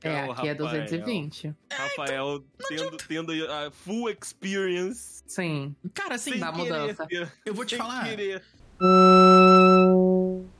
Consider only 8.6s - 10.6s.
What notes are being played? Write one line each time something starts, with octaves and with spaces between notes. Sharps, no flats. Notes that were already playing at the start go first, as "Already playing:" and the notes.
F#3 E6